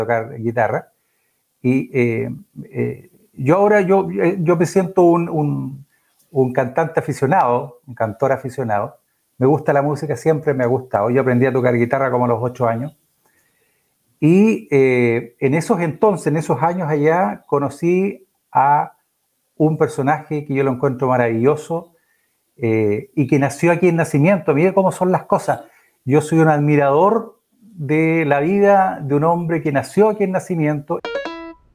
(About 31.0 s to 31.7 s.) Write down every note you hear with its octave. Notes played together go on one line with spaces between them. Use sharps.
A#4
C#5
E4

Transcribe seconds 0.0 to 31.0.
tocar guitarra y eh, eh, yo ahora yo, yo me siento un, un, cantante aficionado, un cantor aficionado. Me gusta la música, siempre me ha gustado. Yo aprendí a tocar guitarra como a los ocho años. Y en esos entonces, en esos años allá, conocí a un personaje que yo lo encuentro maravilloso eh, y que nació aquí en nacimiento. Mire cómo son las cosas. Yo soy un admirador de la vida de un hombre que nació aquí en nacimiento